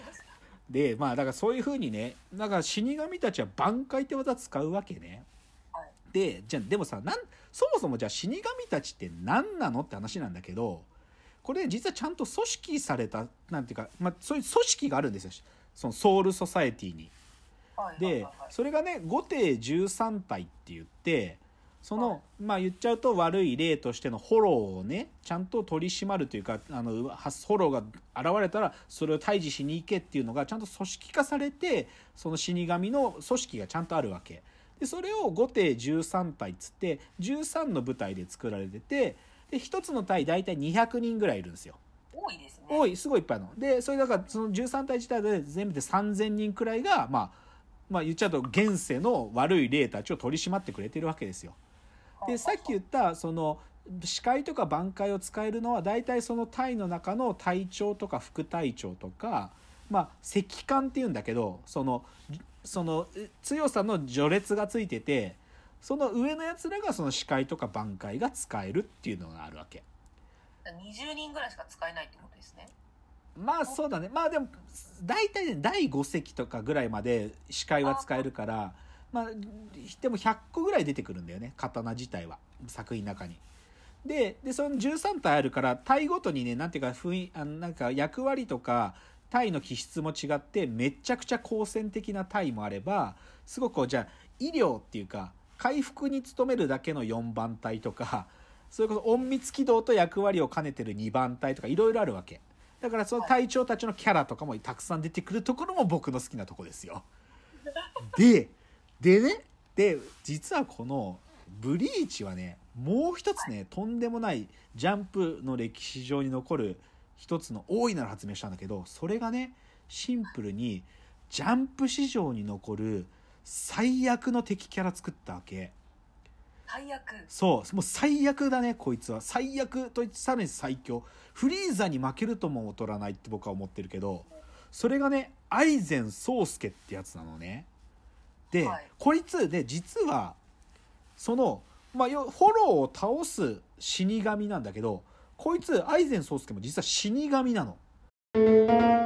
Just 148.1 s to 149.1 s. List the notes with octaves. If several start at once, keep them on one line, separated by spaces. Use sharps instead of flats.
A3
A3
A#3
A#3